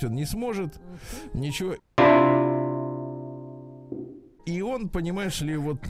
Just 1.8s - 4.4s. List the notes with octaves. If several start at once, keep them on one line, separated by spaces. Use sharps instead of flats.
C3 D4 E4 F4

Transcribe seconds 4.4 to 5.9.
И он, понимаешь ли, вот